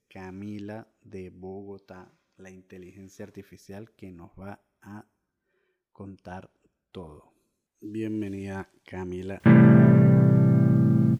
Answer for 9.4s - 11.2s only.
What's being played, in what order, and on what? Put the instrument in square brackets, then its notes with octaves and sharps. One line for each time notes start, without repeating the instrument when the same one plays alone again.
[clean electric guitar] A2 C3 E3 G3 A3